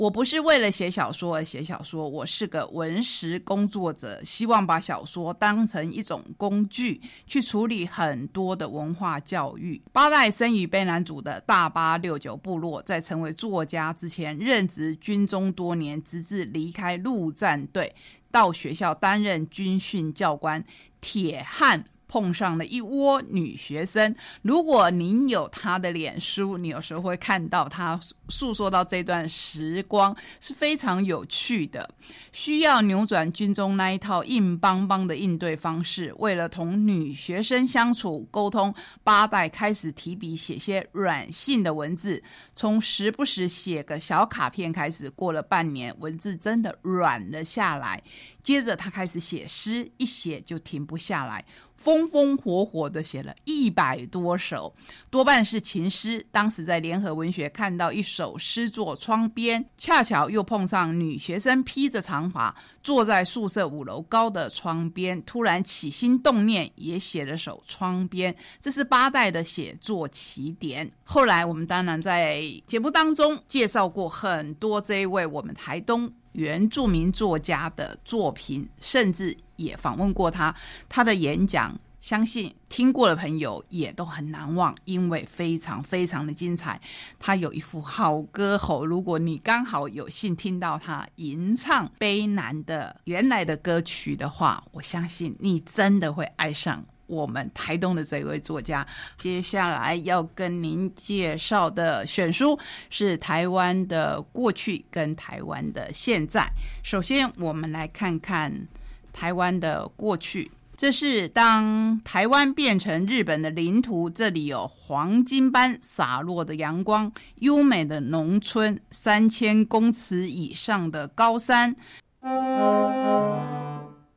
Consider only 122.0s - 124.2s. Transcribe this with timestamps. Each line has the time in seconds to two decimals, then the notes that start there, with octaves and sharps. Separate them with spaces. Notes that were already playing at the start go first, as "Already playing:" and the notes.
122.24 C4
122.40 C4
122.55 G#3
122.71 C4
122.87 C4
123.02 G#3
123.17 D3
123.33 B3
123.49 D3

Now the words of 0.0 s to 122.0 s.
我不是为了写小说而写小说，我是个文史工作者，希望把小说当成一种工具去处理很多的文化教育。八代生于卑南族的大巴六九部落，在成为作家之前，任职军中多年，直至离开陆战队，到学校担任军训教官。铁汉。碰上了一窝女学生。如果您有她的脸书，你有时候会看到她诉说到这段时光是非常有趣的。需要扭转军中那一套硬邦邦的应对方式，为了同女学生相处沟通，八代开始提笔写些软性的文字，从时不时写个小卡片开始。过了半年，文字真的软了下来。接着他开始写诗，一写就停不下来。风风火火的写了一百多首，多半是情诗。当时在联合文学看到一首诗作《窗边》，恰巧又碰上女学生披着长发坐在宿舍五楼高的窗边，突然起心动念，也写了首《窗边》。这是八代的写作起点。后来我们当然在节目当中介绍过很多这一位我们台东。原住民作家的作品，甚至也访问过他，他的演讲，相信听过的朋友也都很难忘，因为非常非常的精彩。他有一副好歌喉，如果你刚好有幸听到他吟唱悲南的原来的歌曲的话，我相信你真的会爱上。我们台东的这位作家，接下来要跟您介绍的选书是台湾的过去跟台湾的现在。首先，我们来看看台湾的过去。这是当台湾变成日本的领土，这里有黄金般洒落的阳光、优美的农村、三千公尺以上的高山。